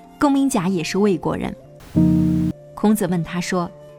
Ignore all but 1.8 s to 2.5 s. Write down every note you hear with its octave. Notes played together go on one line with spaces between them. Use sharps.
F2 C#3 F3 A#3 D#4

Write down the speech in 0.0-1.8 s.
公明贾也是魏国人。